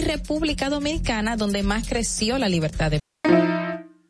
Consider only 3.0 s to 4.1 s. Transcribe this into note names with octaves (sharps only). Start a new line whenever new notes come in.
F3 D#4 E4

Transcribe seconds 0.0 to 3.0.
República Dominicana donde más creció la libertad de